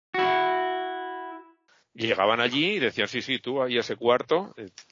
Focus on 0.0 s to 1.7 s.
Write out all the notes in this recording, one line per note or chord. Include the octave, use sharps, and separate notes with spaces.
E4 F#4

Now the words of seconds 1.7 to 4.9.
llegaban allí y decían, sí, sí, tú ahí ese cuarto, eh,